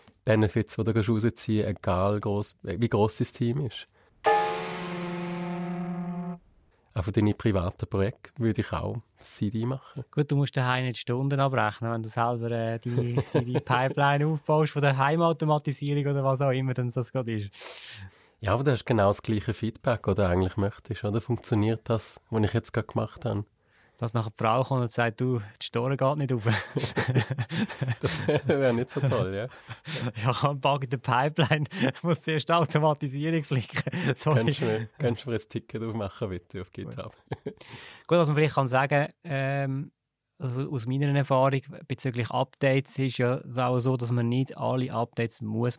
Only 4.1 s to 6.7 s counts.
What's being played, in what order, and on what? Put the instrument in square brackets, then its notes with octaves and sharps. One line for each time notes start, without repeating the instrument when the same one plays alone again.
[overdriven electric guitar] F3 F#3 [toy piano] A4 D#5 G#5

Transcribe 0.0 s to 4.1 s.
Benefits, die du rausziehen egal groß, wie groß das Team ist.